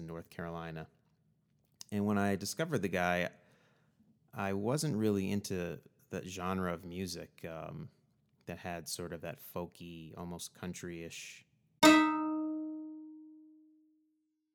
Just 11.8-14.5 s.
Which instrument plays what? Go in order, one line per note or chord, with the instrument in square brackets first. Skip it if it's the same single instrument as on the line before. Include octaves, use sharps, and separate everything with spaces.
[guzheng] D#4 E5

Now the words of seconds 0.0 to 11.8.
North Carolina. And when I discovered the guy, I wasn't really into that genre of music. Um, that had sort of that folky, almost country-ish